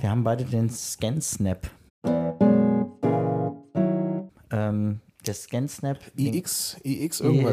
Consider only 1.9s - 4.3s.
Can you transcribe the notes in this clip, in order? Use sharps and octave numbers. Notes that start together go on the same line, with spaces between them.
E2 E3 B3 A4 C5 D5
F#2 B2 G#3 D5 G#5
A#2 C#3 E3 E4 G#4
D#3 F#3 E4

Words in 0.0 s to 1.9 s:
Wir haben beide den ScanSnap.